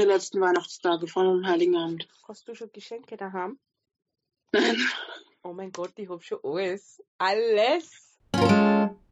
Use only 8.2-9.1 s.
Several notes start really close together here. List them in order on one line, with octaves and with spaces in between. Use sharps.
C#4 F4 A#4 A4 G#3